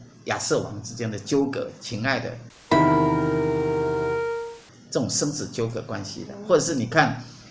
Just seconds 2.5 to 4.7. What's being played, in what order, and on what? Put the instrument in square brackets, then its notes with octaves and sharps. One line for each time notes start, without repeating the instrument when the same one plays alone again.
[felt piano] E2 C3 E5 [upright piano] D#3 [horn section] A#4 [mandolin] B5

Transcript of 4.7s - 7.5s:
这种生死纠葛关系的，或者是你看